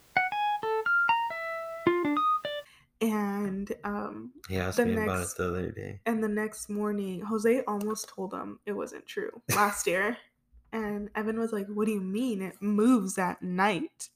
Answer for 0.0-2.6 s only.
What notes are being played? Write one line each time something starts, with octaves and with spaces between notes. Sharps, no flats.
F#5
G#5
A4
F6
A#5
E5
F4
D4
D#6
D5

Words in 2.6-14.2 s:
And um, He asked the me about it the other day. and the next morning, Jose almost told him it wasn't true last year. And Evan was like, What do you mean? It moves at night.